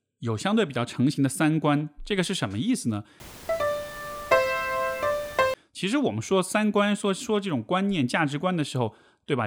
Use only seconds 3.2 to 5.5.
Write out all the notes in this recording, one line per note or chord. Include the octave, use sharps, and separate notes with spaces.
E5
D5
C5 E5
D5
C5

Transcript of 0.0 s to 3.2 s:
有相对比较成型的三观，这个是什么意思呢？